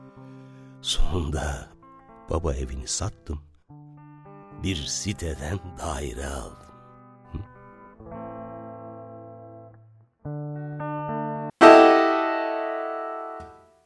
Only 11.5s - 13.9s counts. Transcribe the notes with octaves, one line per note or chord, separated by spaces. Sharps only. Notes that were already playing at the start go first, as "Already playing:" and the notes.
E4 F#4 G4 A4 D#5 E5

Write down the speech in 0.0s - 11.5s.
Sonunda baba evini sattım. Bir siteden daire aldım.